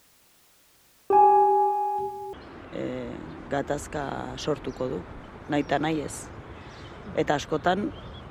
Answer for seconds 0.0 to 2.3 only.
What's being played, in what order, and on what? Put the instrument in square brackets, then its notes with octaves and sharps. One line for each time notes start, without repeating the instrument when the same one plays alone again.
[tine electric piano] G4 G#5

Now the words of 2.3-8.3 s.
e, gatazka sortuko du, nahi eta nahi ez. Eta askotan,